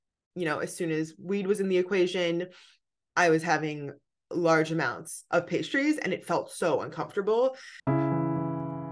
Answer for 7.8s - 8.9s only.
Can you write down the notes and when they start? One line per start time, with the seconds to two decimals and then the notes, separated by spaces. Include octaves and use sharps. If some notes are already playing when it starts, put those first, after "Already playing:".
7.87 C#3 E4
8.12 E3
8.36 E3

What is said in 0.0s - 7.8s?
you know as soon as weed was in the equation i was having large amounts of pastries and it felt so uncomfortable.